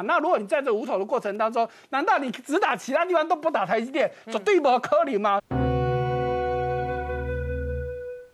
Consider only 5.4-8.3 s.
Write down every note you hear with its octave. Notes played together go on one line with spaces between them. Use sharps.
D2 C3 F#4 B4